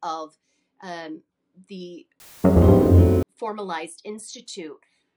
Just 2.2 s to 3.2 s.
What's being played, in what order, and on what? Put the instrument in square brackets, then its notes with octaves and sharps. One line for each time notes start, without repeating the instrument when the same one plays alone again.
[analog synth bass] F#2 [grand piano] G#3
[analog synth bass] F2
[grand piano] B3 D#4 G4 C5
[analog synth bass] G2
[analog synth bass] F#2 [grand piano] D3
[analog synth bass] F2
[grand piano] F#3 A3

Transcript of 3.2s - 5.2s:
formalized institute.